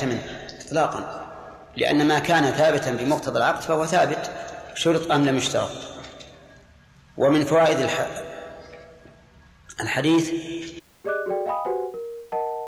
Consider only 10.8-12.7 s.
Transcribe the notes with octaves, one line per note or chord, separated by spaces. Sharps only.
G4 G#4 D5 D#5 D6 F#6
F#4 G#4 A4 D5 G5
D#5 F5 G5 G#5 B5 D#6
F#4 G4 B4 C5 F#5 G#5
A#4
A#4 D#5 F#5 A5